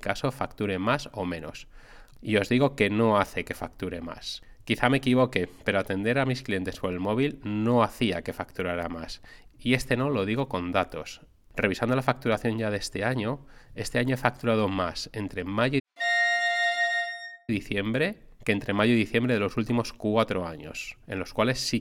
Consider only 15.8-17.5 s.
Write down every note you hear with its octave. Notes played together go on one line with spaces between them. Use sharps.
F5 A#6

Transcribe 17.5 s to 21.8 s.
diciembre que entre mayo y diciembre de los últimos cuatro años, en los cuales sí